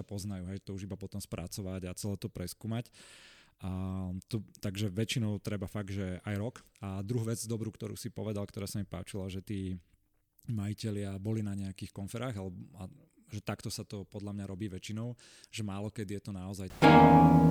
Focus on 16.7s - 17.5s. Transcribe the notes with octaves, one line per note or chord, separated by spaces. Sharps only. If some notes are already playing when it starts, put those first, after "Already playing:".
E2 D#3 A#3 C#4